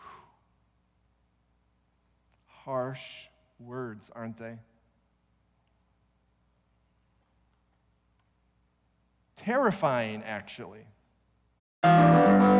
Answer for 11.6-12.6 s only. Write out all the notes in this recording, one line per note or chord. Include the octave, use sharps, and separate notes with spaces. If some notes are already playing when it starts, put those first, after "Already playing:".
E3 F5
D4
B3
G2
B3